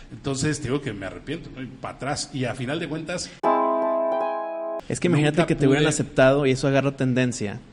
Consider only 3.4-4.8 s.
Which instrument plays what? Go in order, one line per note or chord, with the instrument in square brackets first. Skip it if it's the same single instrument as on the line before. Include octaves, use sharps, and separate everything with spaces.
[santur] G#3 C4 E4 A5
A5
G5
G#5